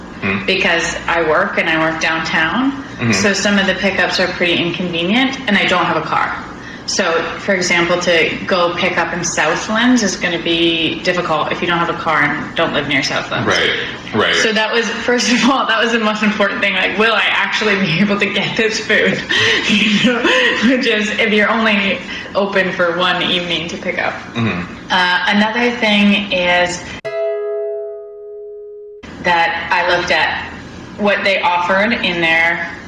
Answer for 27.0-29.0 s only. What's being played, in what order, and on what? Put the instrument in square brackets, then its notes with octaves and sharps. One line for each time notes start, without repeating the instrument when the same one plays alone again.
[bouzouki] G#4 B4 E5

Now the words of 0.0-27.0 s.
because I work and I work downtown. So some of the pickups are pretty inconvenient, and I don't have a car. So, for example, to go pick up in Southlands is going to be difficult if you don't have a car and don't live near Southlands. Right. Right. So that was first of all, that was the most important thing. Like, will I actually be able to get this food? you know, which is if you're only open for one evening to pick up. Uh, another thing is